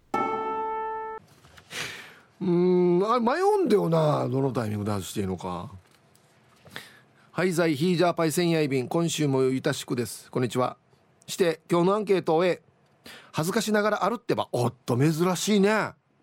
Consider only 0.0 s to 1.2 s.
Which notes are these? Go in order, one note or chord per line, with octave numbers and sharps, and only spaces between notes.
A4